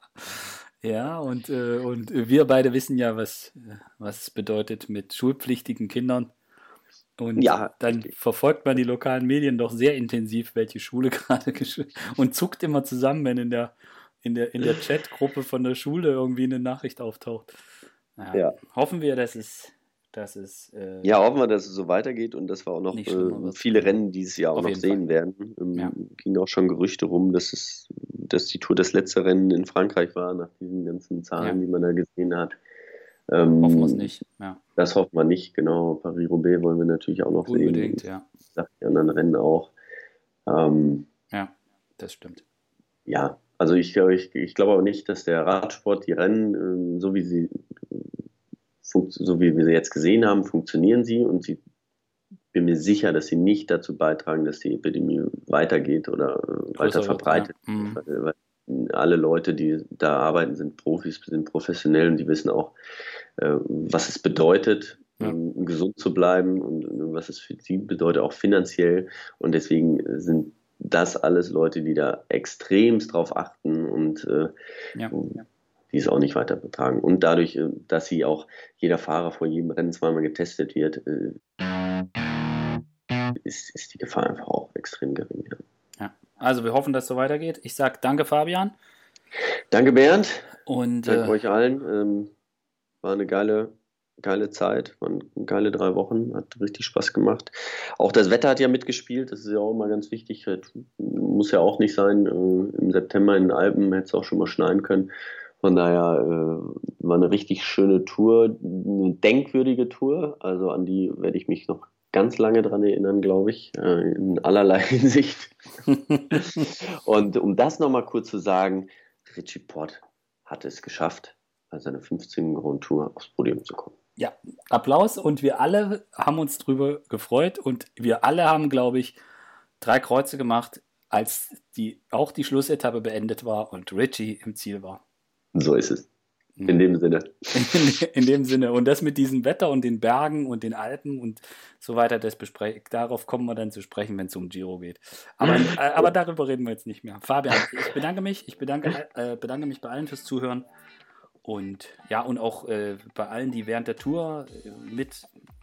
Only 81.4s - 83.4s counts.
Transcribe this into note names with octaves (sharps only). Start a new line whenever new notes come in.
F#2
D#2 A#2
B2